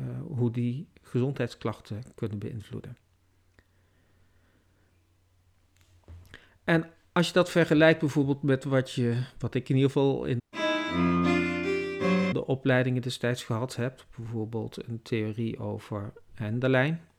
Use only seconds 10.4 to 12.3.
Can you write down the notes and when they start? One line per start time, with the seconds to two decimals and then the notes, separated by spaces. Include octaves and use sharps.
10.54 G#3 D#4 E4
10.92 F2 F3
11.24 D4 F4
11.64 G4
12.00 G2 F#3 C5